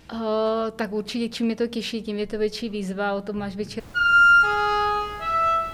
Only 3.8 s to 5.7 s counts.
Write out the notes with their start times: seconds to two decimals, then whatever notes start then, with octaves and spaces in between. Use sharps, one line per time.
3.96 F6
4.44 G#4
5.21 E5